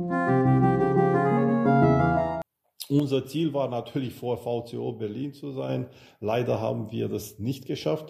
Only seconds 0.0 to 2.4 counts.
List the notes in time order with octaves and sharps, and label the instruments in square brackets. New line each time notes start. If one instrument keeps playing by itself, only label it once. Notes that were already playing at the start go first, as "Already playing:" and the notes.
Already playing: [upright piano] F3
[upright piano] C4 [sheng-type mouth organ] F4
[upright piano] C3 [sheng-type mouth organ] G4
[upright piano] C2 [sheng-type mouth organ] G4
[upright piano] F3 [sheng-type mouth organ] G4
[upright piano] C#3 [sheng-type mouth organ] G4
[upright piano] F3 [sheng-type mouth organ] G4
[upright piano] C#3 [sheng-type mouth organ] F4
[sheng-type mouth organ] G#4
[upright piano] A#3
[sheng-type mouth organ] C#5
[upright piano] A#3 [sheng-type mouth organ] C#5
[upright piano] C#3 [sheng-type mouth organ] F5
[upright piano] E2 [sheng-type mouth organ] E5
[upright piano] E3 [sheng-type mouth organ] F5
[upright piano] E4 [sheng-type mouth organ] A#5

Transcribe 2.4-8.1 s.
unser Ziel war natürlich vor VCO Berlin zu sein. Leider haben wir das nicht geschafft.